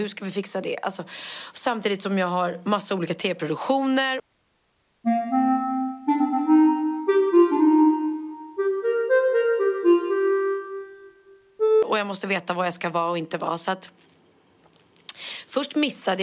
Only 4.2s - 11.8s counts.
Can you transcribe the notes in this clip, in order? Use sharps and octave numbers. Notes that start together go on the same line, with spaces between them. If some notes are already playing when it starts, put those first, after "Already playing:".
A#3
C4
D4
C4
C4
D#4
G4
F4
D4
D#4
G4
A#4
C5
A#4
G4
F4
G4
A4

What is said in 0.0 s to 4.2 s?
hur ska vi fixa det? Alltså, samtidigt som jag har massa olika tv-produktioner